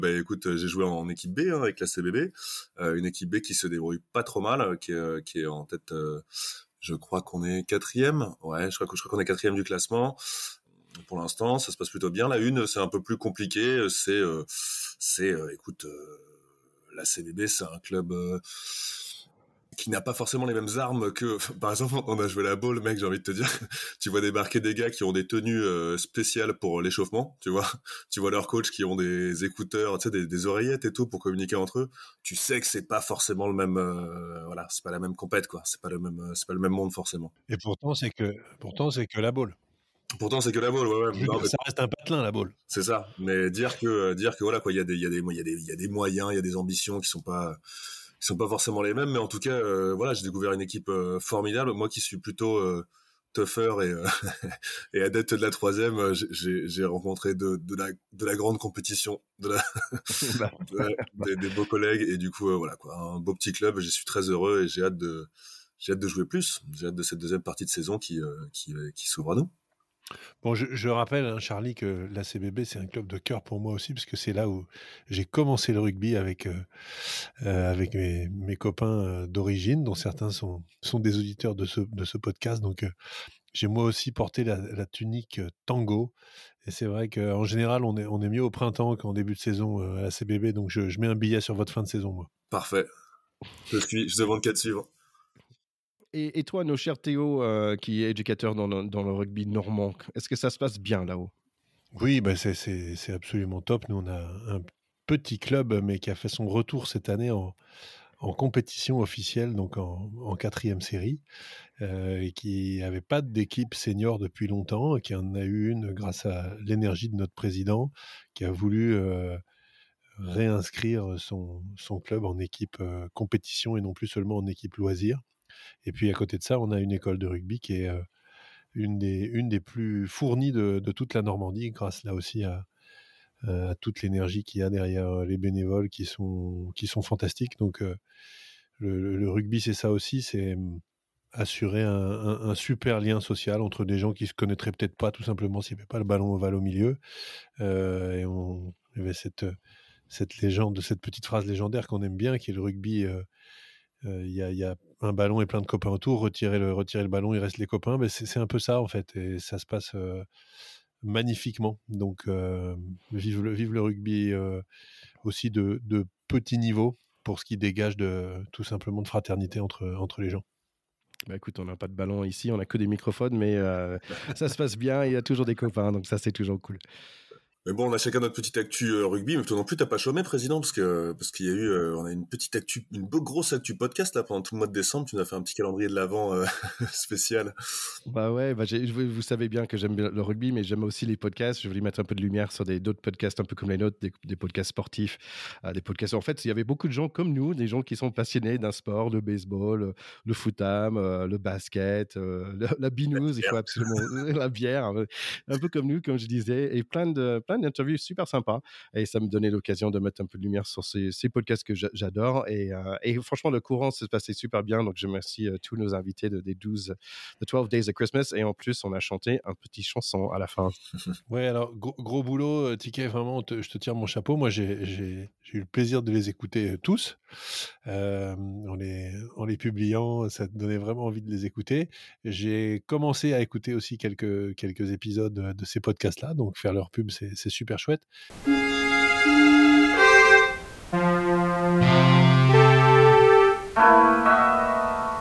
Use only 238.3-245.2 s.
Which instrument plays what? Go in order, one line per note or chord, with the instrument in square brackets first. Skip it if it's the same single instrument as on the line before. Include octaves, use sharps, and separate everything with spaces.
[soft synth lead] C#4 [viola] G#4 F5
[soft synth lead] D4
[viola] G4 C5 [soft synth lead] A4
[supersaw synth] F3
[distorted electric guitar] C3
[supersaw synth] G4 A4
[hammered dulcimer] A3 A#3 E4 B4
F#4 D#5 E5